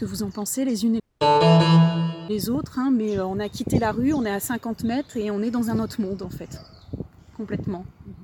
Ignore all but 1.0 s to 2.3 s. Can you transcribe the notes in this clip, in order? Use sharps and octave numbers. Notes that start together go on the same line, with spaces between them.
D3
E3
E3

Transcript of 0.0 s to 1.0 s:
que vous en pensez les unes et